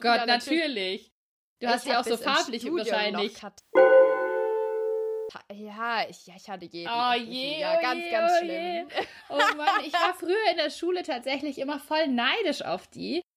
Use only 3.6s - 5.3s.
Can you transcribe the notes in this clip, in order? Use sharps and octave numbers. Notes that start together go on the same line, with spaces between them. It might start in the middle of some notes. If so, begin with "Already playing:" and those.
F#4 A4 C5 G5